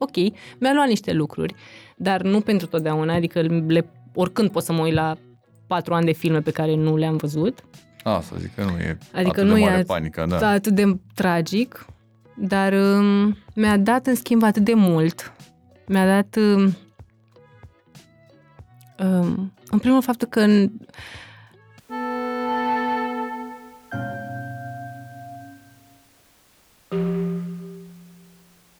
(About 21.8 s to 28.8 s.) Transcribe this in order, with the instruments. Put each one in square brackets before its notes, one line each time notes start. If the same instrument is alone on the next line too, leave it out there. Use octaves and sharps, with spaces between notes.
[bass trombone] B3 [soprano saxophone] A4
[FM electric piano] G#2 B2 C#4 F5 G6
[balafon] F3 G4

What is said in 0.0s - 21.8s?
Ok, mi-a luat niște lucruri, dar nu pentru totdeauna, adică le, oricând pot să mă uit la patru ani de filme pe care nu le-am văzut. A, să zic că nu e adică atât nu de mare e panica, da. atât de tragic, dar um, mi-a dat în schimb atât de mult. Mi-a dat um, um, în primul faptul că